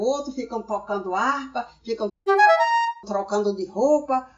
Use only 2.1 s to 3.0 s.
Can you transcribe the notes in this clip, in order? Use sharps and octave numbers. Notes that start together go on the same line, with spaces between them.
G4
G#5
E5
A#5